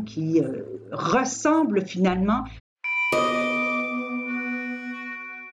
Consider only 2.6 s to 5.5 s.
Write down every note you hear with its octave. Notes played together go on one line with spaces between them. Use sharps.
B5 D7
B3 D#5 D6
F#4